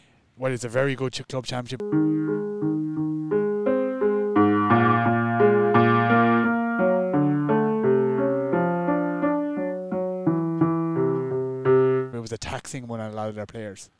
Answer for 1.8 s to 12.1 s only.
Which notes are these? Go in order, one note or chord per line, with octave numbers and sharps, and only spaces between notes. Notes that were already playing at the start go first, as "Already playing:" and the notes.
Already playing: G#3
D#3
G#3
D#3
D#3
G#3
C4
G#3
G#2
A#2
A#2
G#3
A#2
A#3
A#3
F#3
D3
A3
C3
C#4
F3
D4
D4
F#3
F#3
E3
E3
C3
C3
C3